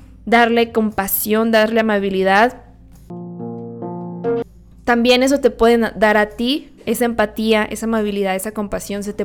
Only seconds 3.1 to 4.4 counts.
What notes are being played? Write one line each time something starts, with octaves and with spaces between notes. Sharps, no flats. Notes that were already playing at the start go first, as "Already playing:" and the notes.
Already playing: A#2 F3
A#2
F3
C3 A#3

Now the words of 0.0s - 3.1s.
darle compasión, darle amabilidad,